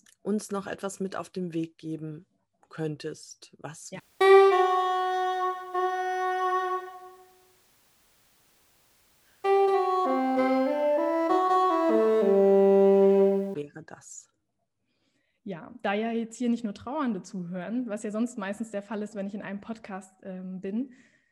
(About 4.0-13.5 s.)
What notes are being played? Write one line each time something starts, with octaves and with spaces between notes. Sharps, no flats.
G4
F#4
F#4
G4
G4
F#4
C4
C4
D4
E4
F#4
F#4
E4
A3
G3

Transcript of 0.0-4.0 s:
uns noch etwas mit auf den Weg geben könntest, was ja.